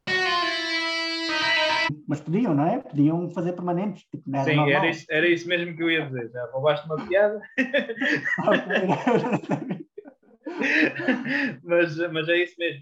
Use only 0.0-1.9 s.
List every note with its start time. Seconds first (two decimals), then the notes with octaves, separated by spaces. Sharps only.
0.08 F#4
0.26 F4
0.42 E4
1.29 D#4
1.42 E4
1.56 D#4
1.69 E4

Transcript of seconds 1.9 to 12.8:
mas podiam, não é? Podiam fazer permanentes. Tipo, Sim, era, era isso, era isso mesmo que eu ia dizer. Já roubaste uma piada. mas, mas é isso mesmo.